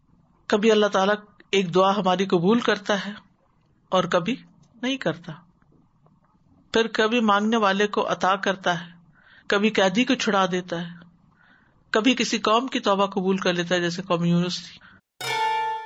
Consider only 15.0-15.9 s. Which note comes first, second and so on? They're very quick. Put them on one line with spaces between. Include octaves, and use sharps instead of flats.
F#5 A#4 A4 A5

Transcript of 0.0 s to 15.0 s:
کبھی اللہ تعالیٰ ایک دعا ہماری قبول کرتا ہے اور کبھی نہیں کرتا۔ پھر کبھی مانگنے والے کو عطا کرتا ہے، کبھی قیدی کو چھڑا دیتا ہے، کبھی کسی قوم کی توبہ قبول کر لیتا ہے، جیسے قوم یونس تھی۔